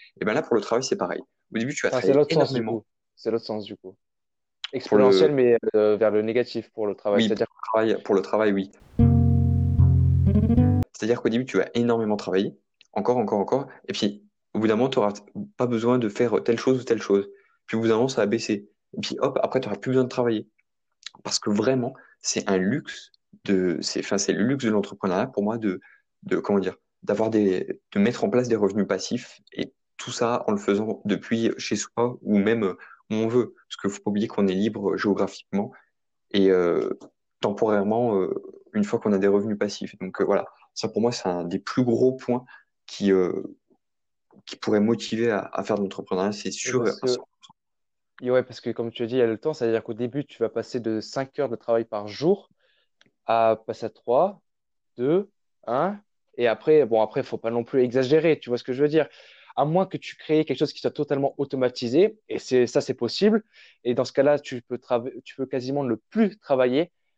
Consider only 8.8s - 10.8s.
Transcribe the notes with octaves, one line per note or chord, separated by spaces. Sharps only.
F2 C3 A#3
F2 C3
G3
G#3
A3
A#3
G2 D3 B3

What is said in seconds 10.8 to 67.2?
C'est-à-dire qu'au début, tu vas énormément travailler encore, encore, encore. Et puis, au bout d'un moment, tu n'auras pas besoin de faire telle chose ou telle chose. Puis au bout d'un moment, ça va baisser. Et puis hop, après, tu n'auras plus besoin de travailler. Parce que vraiment, c'est un luxe de, c'est, enfin, c'est le luxe de l'entrepreneuriat pour moi de, de, comment dire, d'avoir des, de mettre en place des revenus passifs et tout ça en le faisant depuis chez soi ou même où on veut. Parce qu'il faut pas oublier qu'on est libre géographiquement et euh, temporairement euh, une fois qu'on a des revenus passifs. Donc euh, voilà, ça pour moi c'est un des plus gros points qui, euh, qui pourrait motiver à, à faire de l'entrepreneuriat, c'est sûr. Parce que, ouais, parce que comme tu as dit, il y a le temps, c'est-à-dire qu'au début, tu vas passer de 5 heures de travail par jour à passer à 3, 2, 1. Et après, bon, après, il faut pas non plus exagérer, tu vois ce que je veux dire? À moins que tu crées quelque chose qui soit totalement automatisé, et c'est ça, c'est possible. Et dans ce cas-là, tu peux tu peux quasiment ne plus travailler.